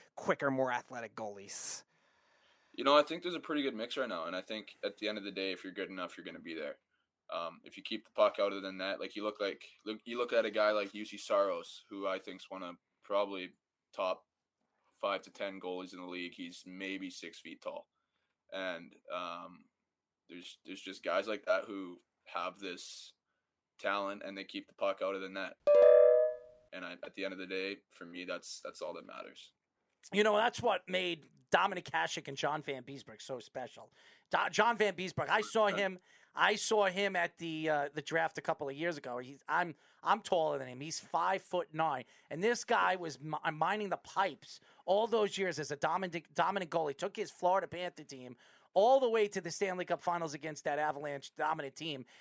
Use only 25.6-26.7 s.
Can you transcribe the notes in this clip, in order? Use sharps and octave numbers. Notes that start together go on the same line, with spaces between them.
D5
B4
D#5